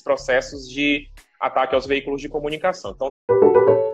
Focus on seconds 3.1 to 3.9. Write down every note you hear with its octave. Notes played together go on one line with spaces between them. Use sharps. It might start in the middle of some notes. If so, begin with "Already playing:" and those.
G4 B4
F#4 A4
G4 B4
A4 C#5